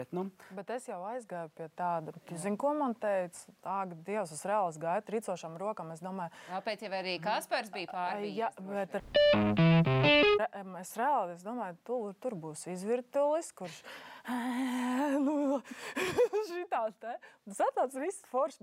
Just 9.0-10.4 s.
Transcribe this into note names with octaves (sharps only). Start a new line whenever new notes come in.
D5
G#2
E3
C3
D4
G#4